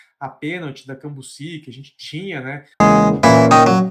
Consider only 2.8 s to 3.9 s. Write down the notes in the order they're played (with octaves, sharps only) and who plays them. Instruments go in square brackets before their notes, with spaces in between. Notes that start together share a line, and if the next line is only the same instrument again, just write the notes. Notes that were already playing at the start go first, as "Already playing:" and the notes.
Already playing: [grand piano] E2 C#3 E3 A#3 [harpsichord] G#3 G#4
[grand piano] A#2 A#3 C#4 [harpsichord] E3 E4
[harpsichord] D#3 D#4
F#3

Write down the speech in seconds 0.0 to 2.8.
a pênalti da Cambuci, que a gente tinha, né?